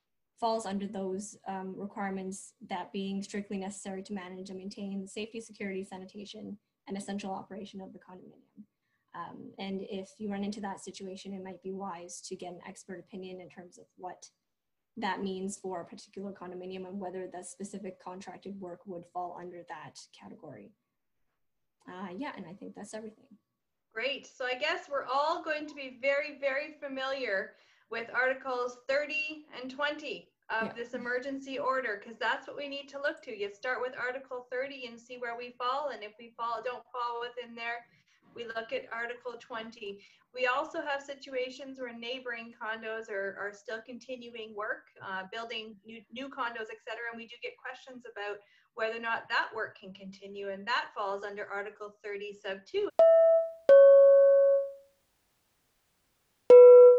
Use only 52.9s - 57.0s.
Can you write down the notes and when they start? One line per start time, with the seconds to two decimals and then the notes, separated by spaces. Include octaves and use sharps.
52.99 E5
53.69 C#5
56.50 B4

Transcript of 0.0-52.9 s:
falls under those um, requirements that being strictly necessary to manage and maintain the safety, security, sanitation, and essential operation of the condominium. Um, and if you run into that situation, it might be wise to get an expert opinion in terms of what that means for a particular condominium and whether the specific contracted work would fall under that category. Uh, yeah, and I think that's everything. Great. So I guess we're all going to be very, very familiar with Articles 30 and 20 of yeah. this emergency order because that's what we need to look to. You start with Article 30 and see where we fall, and if we fall, don't fall within there, we look at Article 20. We also have situations where neighboring condos are, are still continuing work, uh, building new, new condos, et cetera, and we do get questions about whether or not that work can continue, and that falls under Article 30 sub 2